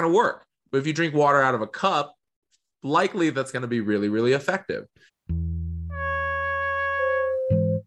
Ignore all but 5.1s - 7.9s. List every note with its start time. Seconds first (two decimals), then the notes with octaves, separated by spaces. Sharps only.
5.29 E2
5.92 C#5
6.99 C5
7.50 G#2 E3 G#3